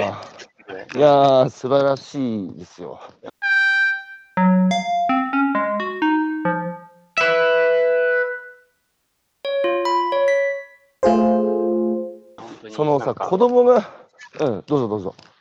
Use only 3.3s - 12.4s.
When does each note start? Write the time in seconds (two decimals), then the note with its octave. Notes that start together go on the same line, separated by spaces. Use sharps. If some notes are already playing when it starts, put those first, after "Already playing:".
3.43 G5
4.37 F#3
4.71 F5
5.09 C4
5.33 C#4
5.55 G#3
5.80 F#4
6.02 D#4
6.45 F3
7.18 B4 E5
9.45 C#5
9.64 F4
9.85 B5
10.12 C#5
10.28 B6
11.03 A3 F4 G#4 C5